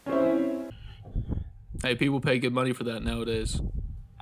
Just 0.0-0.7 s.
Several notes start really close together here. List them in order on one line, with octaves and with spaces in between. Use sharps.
C#4 C4 E4